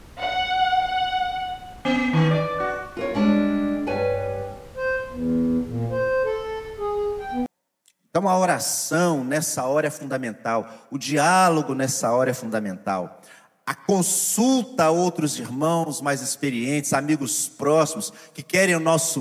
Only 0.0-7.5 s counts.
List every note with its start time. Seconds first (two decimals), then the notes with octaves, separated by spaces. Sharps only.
0.20 F#5
0.82 F#5
1.85 B3
2.13 D#3
2.31 D5
2.60 F#4
2.97 F4 A#4 C#5
3.14 G3 G#3 D4
3.87 G2 G3 B4 C#5 G#5
4.76 C5
5.08 E2
5.66 A#2
5.91 C5
6.24 A4
6.78 G#4
7.19 G5
7.32 B3